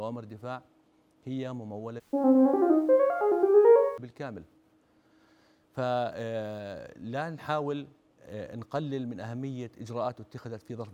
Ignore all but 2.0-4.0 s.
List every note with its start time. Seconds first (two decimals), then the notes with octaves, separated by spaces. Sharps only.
2.13 C#4
2.24 C4
2.35 C4
2.46 C#4
2.53 G4
2.62 F4
2.70 D#4
2.89 C5
2.99 C#5
3.10 F5
3.21 G#4
3.32 F4
3.43 G4
3.54 G#4
3.65 A#4
3.76 C#5